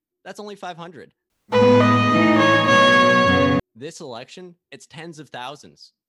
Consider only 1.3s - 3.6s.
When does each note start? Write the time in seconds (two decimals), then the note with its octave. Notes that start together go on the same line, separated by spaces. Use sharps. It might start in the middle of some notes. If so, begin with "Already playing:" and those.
1.52 A2 G#3 B3 B4
1.80 D#5
2.09 A2 E3 A3 D#4
2.37 C#5
2.66 B2 F#3 B3 C#5
3.23 F#2 C#3 F#3 B3